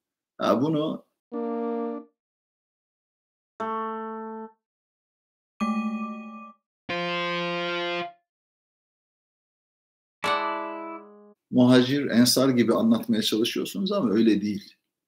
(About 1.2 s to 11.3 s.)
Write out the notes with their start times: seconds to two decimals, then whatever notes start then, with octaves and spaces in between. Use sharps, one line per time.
1.34 A#3 D4
3.60 A3
5.60 G#3 A3 D6 D#7
6.90 F4 C5
10.24 G#3 E4 D5 F#5 A5 D6